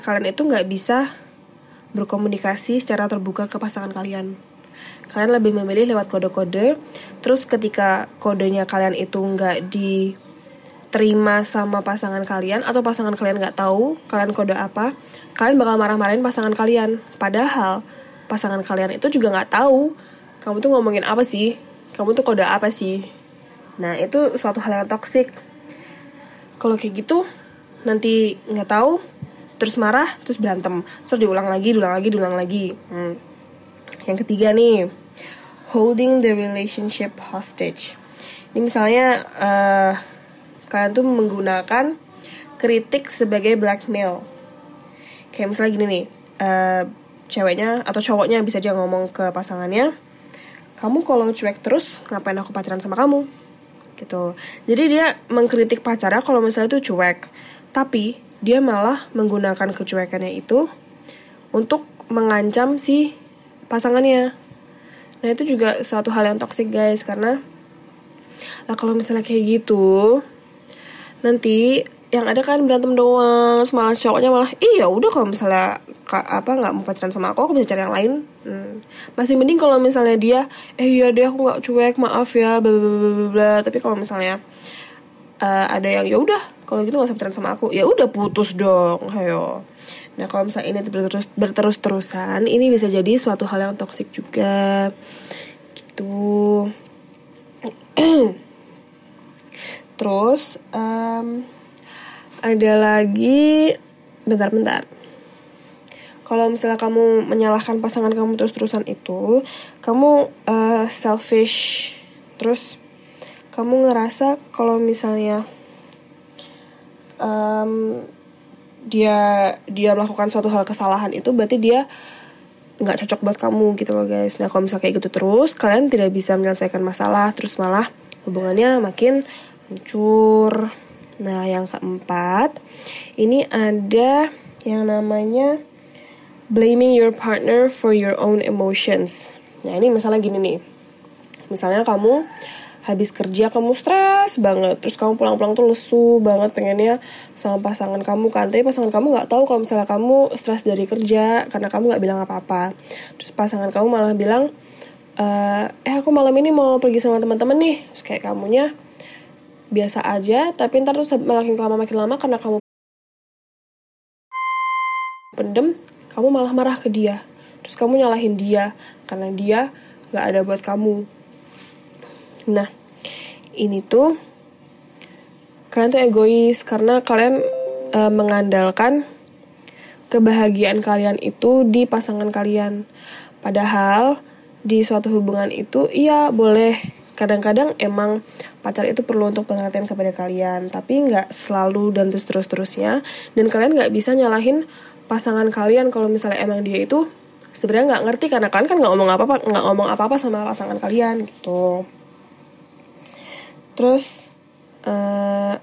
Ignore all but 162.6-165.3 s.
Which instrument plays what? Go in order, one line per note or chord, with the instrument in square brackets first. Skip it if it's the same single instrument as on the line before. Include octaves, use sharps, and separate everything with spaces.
[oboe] C6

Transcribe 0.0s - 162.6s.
kalian itu nggak bisa berkomunikasi secara terbuka ke pasangan kalian. Kalian lebih memilih lewat kode-kode. Terus ketika kodenya kalian itu nggak diterima sama pasangan kalian atau pasangan kalian nggak tahu kalian kode apa, kalian bakal marah-marahin pasangan kalian. Padahal pasangan kalian itu juga nggak tahu kamu tuh ngomongin apa sih, kamu tuh kode apa sih. Nah itu suatu hal yang toksik. Kalau kayak gitu nanti nggak tahu terus marah terus berantem. Terus diulang lagi diulang lagi diulang lagi. Hmm. yang ketiga nih holding the relationship hostage. Ini misalnya uh, kalian tuh menggunakan kritik sebagai blackmail. Kayak misalnya gini nih uh, ceweknya atau cowoknya bisa aja ngomong ke pasangannya kamu kalau cuek terus ngapain aku pacaran sama kamu gitu. Jadi dia mengkritik pacarnya kalau misalnya itu cuek. Tapi dia malah menggunakan kecuekannya itu untuk mengancam si pasangannya. Nah itu juga suatu hal yang toksik guys karena lah kalau misalnya kayak gitu nanti yang ada kan berantem doang malah cowoknya malah iya udah kalau misalnya apa nggak mau pacaran sama aku aku bisa cari yang lain. Hmm. masih mending kalau misalnya dia eh iya deh aku nggak cuek maaf ya bla bla bla bla tapi kalau misalnya uh, ada yang ya udah kalau gitu nggak usah pacaran sama aku. Ya udah putus dong ayo nah kalau misalnya ini berterus berterus terusan ini bisa jadi suatu hal yang toksik juga. Gitu. Terus um, ada lagi. Bentar-bentar kalau misalnya kamu menyalahkan pasangan kamu terus-terusan itu kamu uh, selfish. Terus kamu ngerasa kalau misalnya um, dia dia melakukan suatu hal kesalahan itu berarti dia nggak cocok buat kamu gitu loh guys. Nah kalau misalnya kayak gitu terus kalian tidak bisa menyelesaikan masalah. Terus malah hubungannya makin hancur Nah, yang keempat, ini ada yang namanya blaming your partner for your own emotions. Nah, ini misalnya gini nih. Misalnya kamu habis kerja kamu stres banget terus kamu pulang-pulang tuh lesu banget pengennya sama pasangan kamu kan tapi pasangan kamu nggak tahu kalau misalnya kamu stres dari kerja karena kamu nggak bilang apa-apa terus pasangan kamu malah bilang eh, eh aku malam ini mau pergi sama teman-teman nih terus kayak kamunya biasa aja tapi ntar tuh makin lama makin lama karena kamu